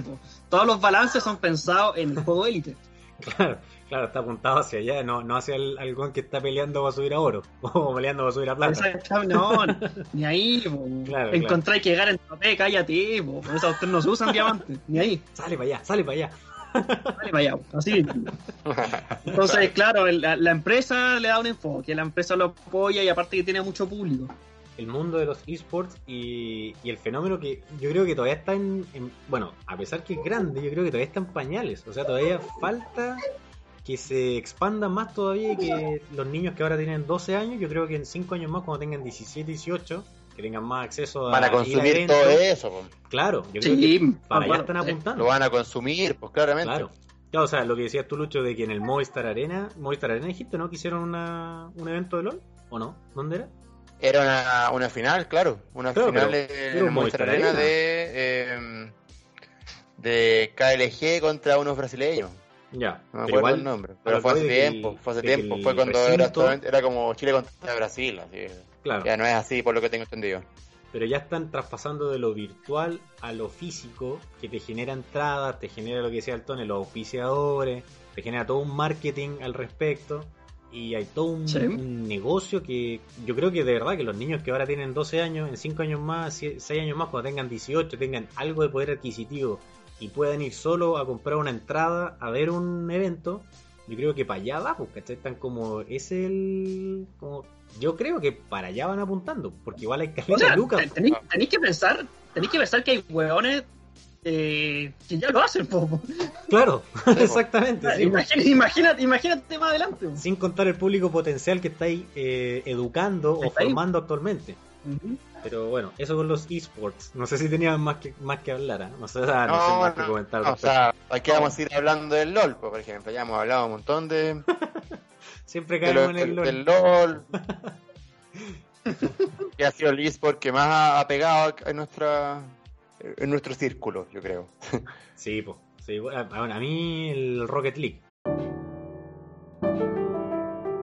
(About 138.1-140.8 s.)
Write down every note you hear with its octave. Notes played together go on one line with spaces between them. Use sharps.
F#1 E2 D3 F#3 D5
A1 G2 E3 D5
A4
G4
E4
E4
G4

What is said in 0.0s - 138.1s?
po. Todos los balances son pensados en el juego élite. Claro, claro, está apuntado hacia allá, no, no hacia el algún que está peleando para subir a oro, o peleando para subir a plata. No, ni ahí. po. Claro, Encontráis que llegar en tope, cállate. Po. Por eso ustedes no se usan diamantes, ni ahí. Sale para allá, sale para allá. Allá, po. así. Entonces, claro, la, empresa le da un enfoque, la empresa lo apoya y aparte que tiene mucho público. el mundo de los esports y, el fenómeno que yo creo que todavía está en, en- bueno, a pesar que es grande, yo creo que todavía está en pañales, o sea, todavía falta que se expanda más todavía y que los niños que ahora tienen 12 años, yo creo que en 5 años más, cuando tengan 17, 18, que tengan más acceso a Van a ir a consumir todo eso. Claro, yo creo Sí, que para allá bueno, están sí. apuntando. lo van a consumir, pues claramente. Claro. Claro, o sea, lo que decías tú, Lucho, de que en el Movistar Arena, Movistar Arena dijiste, ¿no? Que hicieron una, un evento de LOL, ¿o no? ¿Dónde era? Era una, una final, claro. Una Claro, final pero en era el Movistar Arena Arena. de, eh, de KLG contra unos brasileños. Ya, No me acuerdo igual, el nombre. Pero fue hace tiempo. Fue hace tiempo. Fue cuando era, recinto- solamente- era como Chile contra Brasil. Así. Claro, Ya no es así, por lo que tengo entendido. pero ya están traspasando de lo virtual a lo físico, que te genera entradas, te genera lo que decía el Tony, los auspiciadores, te genera todo un marketing al respecto. Y hay todo un, Sí. un negocio que yo creo que de verdad que los niños que ahora tienen 12 años, en 5 años más, 6 años más, cuando tengan 18, tengan algo de poder adquisitivo y puedan ir solo a comprar una entrada a ver un evento, yo creo que para allá va, pues, ¿cachai? Están como, es el... Como, yo creo que para allá van apuntando, porque igual hay O caleta sea, de lucas. te- tenéis, tenéis que pensar, tenéis que pensar que hay hueones eh, que ya lo hacen, po. Claro, exactamente. sí. Imagínate, imagínate, imagínate más adelante. Sin contar el público potencial que estáis eh, educando o ahí. formando Pero bueno, eso con los esports. No sé si tenían más que, más que hablar, ¿ah? no sé, ah, no No, sé más que comentar. no, o sea, aquí vamos a ir hablando del LOL, pues, por ejemplo. Ya hemos hablado un montón de, Siempre de caemos lo- en el LOL. del LOL. que ha sido el eSport que más ha, ha pegado en nuestra en nuestro círculo, yo creo. Sí, pues. Sí, bueno, a, mí el Rocket League.